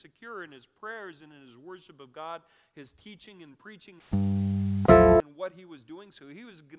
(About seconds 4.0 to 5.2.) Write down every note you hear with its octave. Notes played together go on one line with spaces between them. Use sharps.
G2
A1 D#2 F3 F#3 E4 A4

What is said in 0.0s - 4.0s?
secure in his prayers and in his worship of God, his teaching and preaching